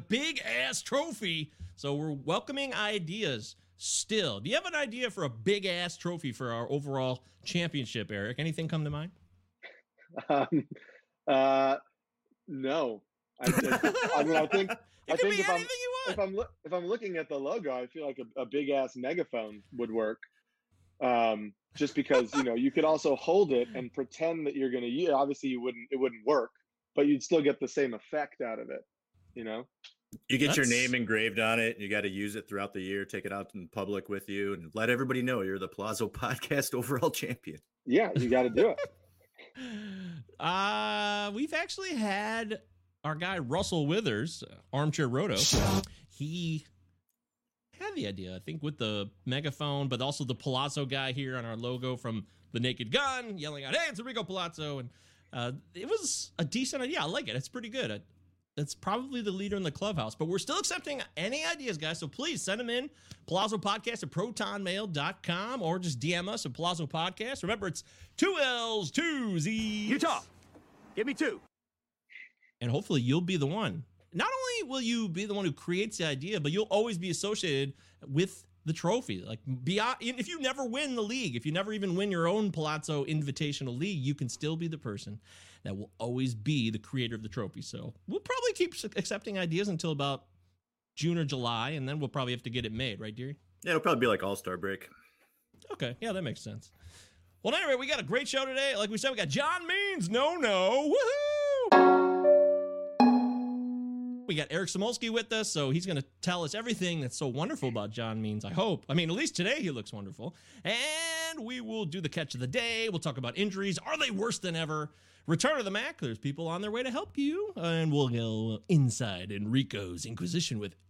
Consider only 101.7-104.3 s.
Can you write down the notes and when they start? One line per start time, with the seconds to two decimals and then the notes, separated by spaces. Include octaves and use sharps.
101.72 F#3 C#4 F#4
102.24 D5
103.00 B3 G#5